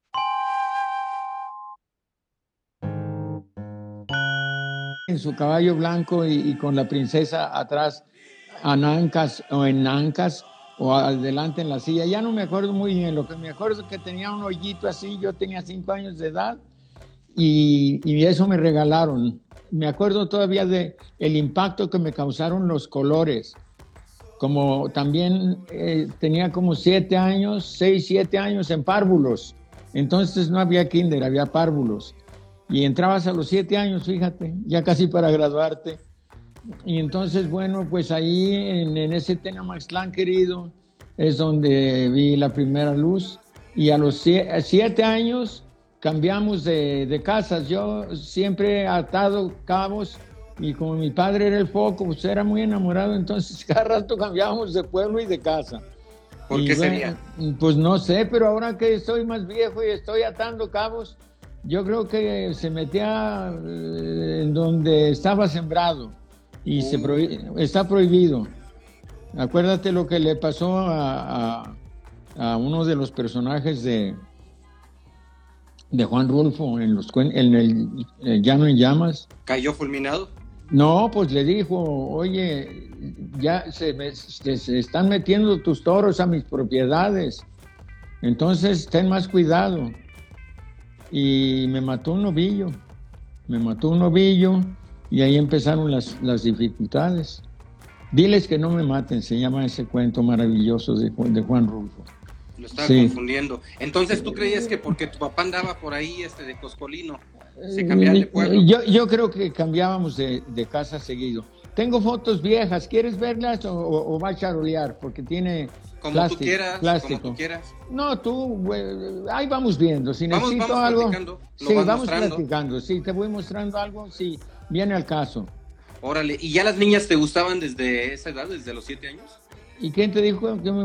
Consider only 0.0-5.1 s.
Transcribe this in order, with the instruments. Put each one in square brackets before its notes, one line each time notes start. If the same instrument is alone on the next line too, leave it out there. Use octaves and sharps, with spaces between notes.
[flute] G5 [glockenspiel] G#5 C6
[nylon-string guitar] G#2 D3 D#3
G#2
[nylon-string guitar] C#3 A5 [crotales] F#6 F#7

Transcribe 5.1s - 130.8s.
en su caballo blanco y, y con la princesa atrás anancas o en ancas o adelante en la silla. Ya no me acuerdo muy bien. Lo que me acuerdo es que tenía un hoyito así. Yo tenía cinco años de edad y, y eso me regalaron. Me acuerdo todavía de el impacto que me causaron los colores. Como también eh, tenía como siete años, seis, siete años en párvulos. Entonces no había kinder, había párvulos. Y entrabas a los siete años, fíjate, ya casi para graduarte. Y entonces, bueno, pues ahí en, en ese Tenamaxtlán querido es donde vi la primera luz. Y a los sie- siete años cambiamos de, de casas. Yo siempre he atado cabos y como mi padre era el foco, pues era muy enamorado, entonces cada rato cambiábamos de pueblo y de casa. ¿Por Y qué bueno, sería? Pues no sé, pero ahora que estoy más viejo y estoy atando cabos, yo creo que se metía eh, en donde estaba sembrado y se prohi- está prohibido. Acuérdate lo que le pasó a, a- a uno de los personajes de, de Juan Rulfo en, los, en el, el Llano en Llamas. ¿Cayó fulminado? No, pues le dijo, oye, ya se, me- se- se están metiendo tus toros a mis propiedades, entonces ten más cuidado. Y me mató un novillo, me mató un novillo y ahí empezaron las, las dificultades. Diles que no me maten, se llama ese cuento maravilloso de, de Juan Rulfo. Lo estaba Sí. confundiendo. Entonces, ¿tú creías que porque tu papá andaba por ahí este de Coscolino, se cambiaban de pueblo? Yo, yo creo que cambiábamos de, de casa seguido. Tengo fotos viejas, ¿quieres verlas o, o- o va a charolear? Porque tiene Como plástico. tú quieras, plástico. como tú quieras. No, tú, ahí vamos viendo. Si Vamos- necesito vamos algo. platicando, lo Sí, vas vamos mostrando. platicando. Sí, te voy mostrando algo, sí, viene al caso. Órale, ¿y ya las niñas te gustaban desde esa edad, desde los siete años? ¿Y quién te dijo que me